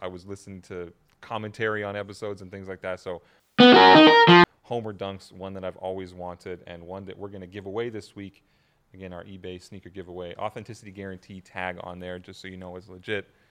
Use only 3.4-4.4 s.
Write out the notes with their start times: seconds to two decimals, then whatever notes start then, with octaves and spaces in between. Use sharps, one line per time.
3.60 B3
3.74 F#4 A#4
3.95 D#4
4.07 A#4
4.28 F3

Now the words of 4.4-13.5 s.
Homer Dunks, one that I've always wanted and one that we're going to give away this week. Again, our eBay sneaker giveaway. Authenticity guarantee tag on there just so you know it's legit.